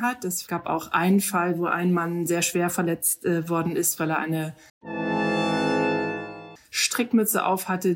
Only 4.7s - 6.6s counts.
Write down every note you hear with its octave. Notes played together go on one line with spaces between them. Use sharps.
G#1 E3 G#3 C4 F5 A5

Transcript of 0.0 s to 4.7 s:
hat. Es gab auch einen Fall, wo ein Mann sehr schwer verletzt äh, worden ist, weil er eine